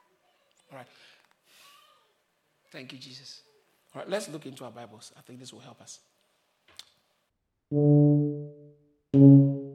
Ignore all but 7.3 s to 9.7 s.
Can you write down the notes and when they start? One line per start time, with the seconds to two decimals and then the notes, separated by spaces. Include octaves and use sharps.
7.72 D3
9.14 C#3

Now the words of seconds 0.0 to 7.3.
All right. Thank you, Jesus. All right, let's look into our Bibles. I think this will help us.